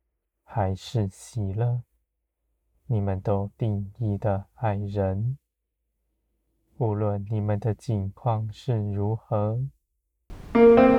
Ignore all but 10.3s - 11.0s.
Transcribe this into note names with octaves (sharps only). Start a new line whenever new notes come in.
A#3
C4